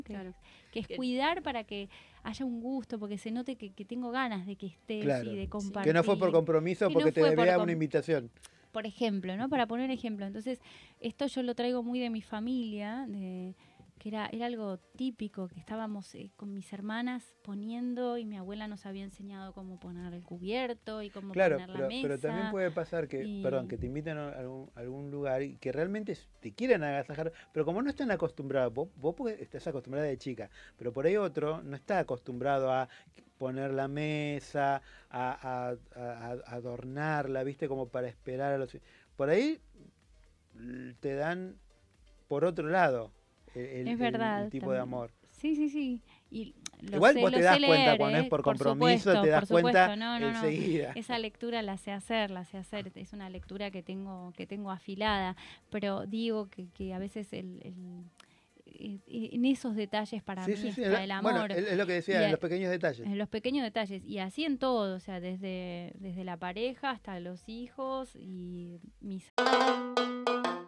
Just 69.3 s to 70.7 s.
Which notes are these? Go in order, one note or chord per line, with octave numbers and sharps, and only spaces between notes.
B3
C4
B3
C4
B3
B3
B3
F3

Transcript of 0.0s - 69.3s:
Que, que es cuidar para que haya un gusto, porque se note que, que tengo ganas de que estés Claro. y de compartir. Que no fue por compromiso, Que porque no te fue por debía com- una invitación. por ejemplo, ¿no? Para poner ejemplo. Entonces, esto yo lo traigo muy de mi familia, de que era, era algo típico, que estábamos eh, con mis hermanas poniendo y mi abuela nos había enseñado cómo poner el cubierto y cómo Claro, poner la pero, mesa. pero también puede pasar que, y- perdón, que te inviten a algún, a algún lugar y que realmente te quieran agasajar, pero como no están acostumbrados, vos, vos porque estás acostumbrada de chica, pero por ahí otro no está acostumbrado a poner la mesa, a, a- a- a adornarla, viste, como para esperar a los... Por ahí te dan por otro lado el, el- es verdad. el tipo de amor. Sí, sí, sí. Y lo Igual sé- vos te das cuenta cuando es ¿eh? por compromiso, supuesto, te das por cuenta. No, no, no. enseguida. Esa lectura la sé hacer, la sé hacer. Es una lectura que tengo, que tengo afilada. Pero digo que, que a veces el, el- eh, en esos detalles para Sí, mí sí, está el amor. bueno, es- lo que decía, Y en los pequeños detalles. En los pequeños detalles. Y así en todo, o sea, desde, desde la pareja hasta los hijos y mis